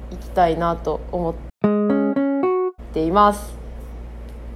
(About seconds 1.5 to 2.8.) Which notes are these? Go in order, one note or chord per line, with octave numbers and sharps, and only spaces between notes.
G#3
C#4
C#4
F#4